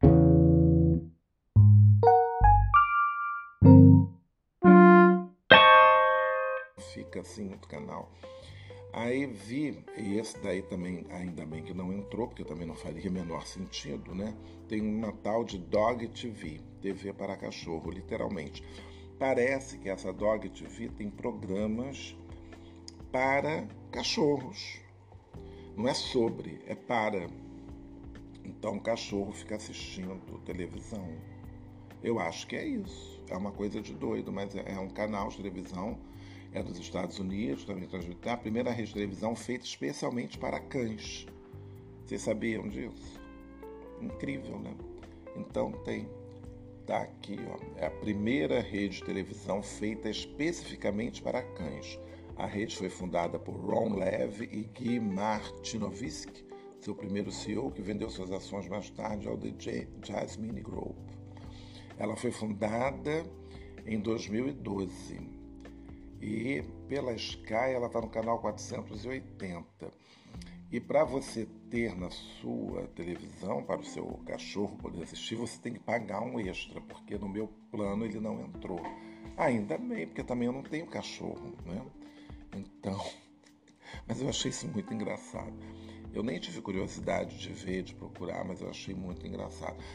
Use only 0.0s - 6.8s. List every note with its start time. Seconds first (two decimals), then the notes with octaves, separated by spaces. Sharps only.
0.03 E2 C#3
1.56 G#2
2.03 A#4 F#5
2.41 G1 G#5
2.74 D6 F6
3.62 G2 D3 F3 C4 A#4
4.64 F#3 D4 F4
5.52 C5 D#5 A5 C#6